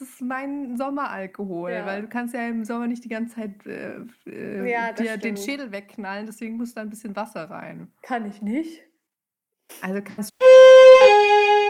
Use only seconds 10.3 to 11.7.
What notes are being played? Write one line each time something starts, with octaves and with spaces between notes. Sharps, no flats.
C5
G#4